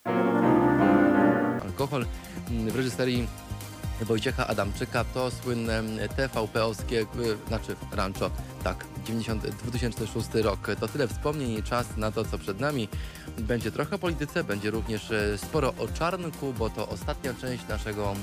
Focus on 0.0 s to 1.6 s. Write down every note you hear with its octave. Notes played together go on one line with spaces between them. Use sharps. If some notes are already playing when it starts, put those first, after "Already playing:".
A#2 F#3 A#3 B3
C4
C#4
D4
C#2 C3 F3 D#4
D4
G2 E3 G#3 C4 F4
B2 G3 A#3 C#4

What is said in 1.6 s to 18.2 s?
alkohol w reżyserii Wojciecha Adamczyka to słynne TVP-owskie, znaczy Rancho, tak, 90, 2006 rok. To tyle wspomnień i czas na to, co przed nami. Będzie trochę o polityce, będzie również e, sporo o czarnku, bo to ostatnia część naszego